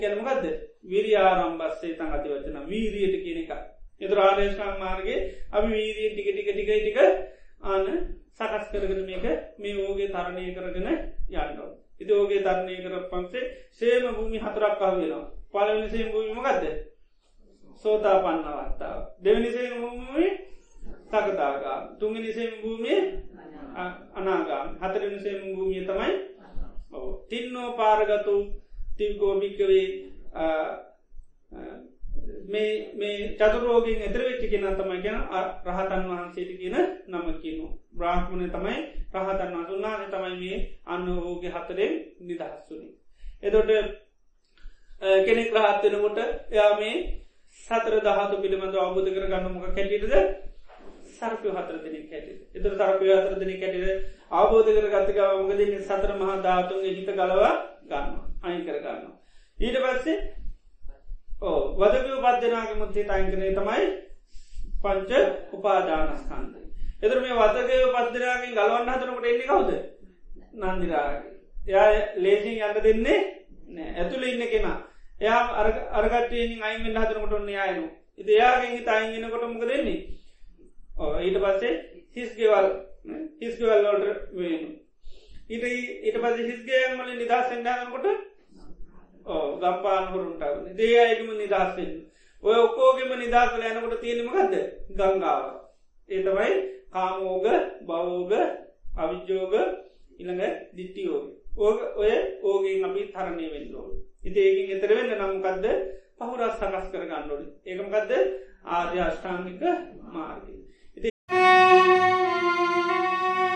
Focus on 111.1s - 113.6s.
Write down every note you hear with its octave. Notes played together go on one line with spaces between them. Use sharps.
F#4
F#4
F4
F#4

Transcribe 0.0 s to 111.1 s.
කියනමකක්ද විරියාරම්බස්සේ තන් අති වචන වීරියට කියන එක එතුරාදේශනා මාර්ගේ අපි වීරිය ටික ටික ටික ටික ආන සකස් කරගෙන මේක මේ ඕගේ තරණය කරගෙන යන්නවා ඉති ඕගේ ධර්ණය කර පන්සේ සේම භූමි හතරක් අහවෙනවා පලවෙනි සේම භූමිමකක්ද සෝතා පන්නවත්තාව දෙවනි සේම භූමි සකතාගා තුන්ගනි සේම භූමිය අනාගා හතරනි සේම භූමිය තමයි තින්නෝ පාරගතු තිවගෝභික්කවේ මේ චතුරෝගෙන් එතරවෙච්චි කියෙන තමයි ගැන රහතන් වහන්සේට කියන නම කියනු බ්‍රාහ්මණය තමයි රහතන් වසුන්නාන තමයි මේ අන්න හෝගේ හතරෙන් නිදහස්සුනි. එතොට කෙනෙක් රහත්වෙනකොට එයා මේ සතර දහතු පිළිබඳ අවබුධ කර ගන්නමක කැටිටද සරපය හතර දෙනෙක් හැට එතර සරපය හතර දෙනෙක් හැට අවබෝධ කර ගත්තක මගද සතර මහා ධාතුන්ගේ හිත ගලවා ගන්න අයින් කර ගන්න. ඊට පස්සේ ඕ වදකව පද්ජනාගේ මුත්තේ තයින්කරේ තමයි පංච උපාදානස්කන්ද. එතර මේ වදකව පද්ජනාගෙන් ගලවන්න හතරකට එන්නේ කවුද? නන්දිරාගේ. එයා ලේසින් යන්න දෙන්නේ නෑ. ඇතුළ ඉන්න කෙනා. එයා අරගටයෙන් අයිෙන් හතරකට ඔන්න යායනු ඉති එයාගෙන් හිත අයිගෙන කොටමක දෙන්නේ ඊට පස්සේ හිස්ගෙවල් හිස්ගවල්ලෝට වේනු ඊට ඊට පස හිස්ගයන් වල නිදහස් සෙන්ඩානකොට ඕ ගම්පානහුරුන්ට දේ අයකම නිදහස්සෙන් ඔය ඔක්කෝගෙම නිදහසල යනකොට තියෙනමකක්ද ගංගාව. ඒ තමයි කාමෝග බවෝග අවිජ්‍යෝග ඉළඟ දිට්ටියෝග ඕක ඔය ඕගෙන් අපි තරණය වෙන්ලෝ ඉති ඒකින් එතර වෙන්න නම්කක්ද පහුරස් සකස් කර ගන්නඩොඩ ඒකමකක්ද ආර්ය අෂ්ඨාංගික මාර්ගය. ඉති